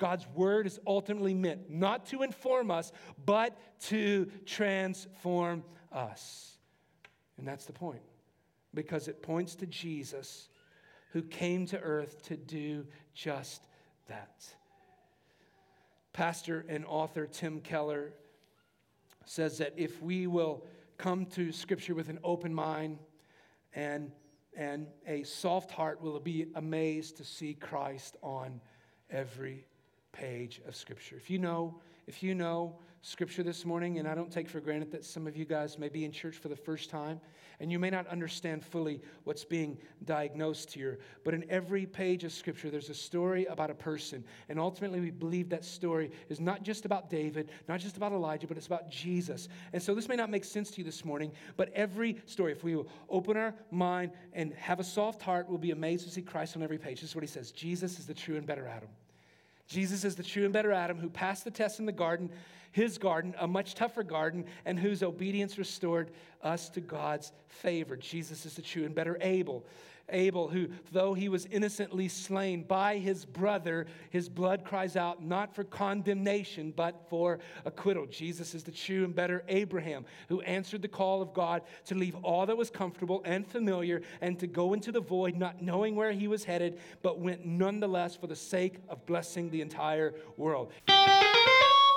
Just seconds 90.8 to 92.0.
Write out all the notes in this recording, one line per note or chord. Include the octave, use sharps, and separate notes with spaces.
G4
G4
G#4
A#4
C5
C#5